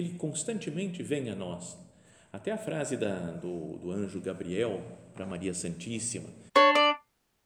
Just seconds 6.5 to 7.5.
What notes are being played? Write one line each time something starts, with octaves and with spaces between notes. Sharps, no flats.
D4 C#5
D5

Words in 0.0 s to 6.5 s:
ele constantemente vem a nós. Até a frase da, do, do anjo Gabriel para Maria Santíssima,